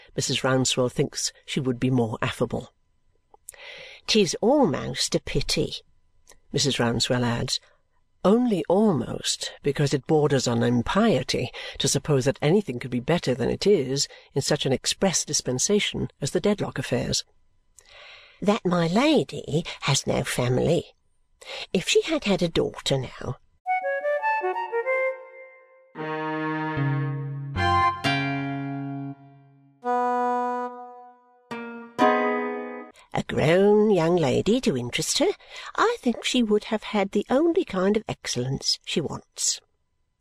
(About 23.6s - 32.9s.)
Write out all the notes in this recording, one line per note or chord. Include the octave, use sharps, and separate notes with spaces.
F#5
C#5
D5
A5
F#4
A#5
A#4
C5
D#3
C#3
F#2 F4 G5 C6
C#3 F5 G5
B3
A#3
B3 C4 D#4 G#4